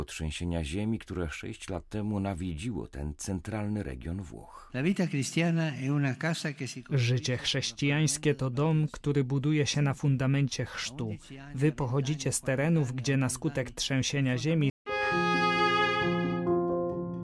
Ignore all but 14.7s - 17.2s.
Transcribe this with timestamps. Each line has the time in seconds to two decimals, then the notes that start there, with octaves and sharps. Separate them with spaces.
14.89 G#4 C5
15.11 F3
15.34 C4
15.56 F4
15.80 C5
16.01 F3
16.24 C4
16.46 F4
16.69 C5
16.92 F3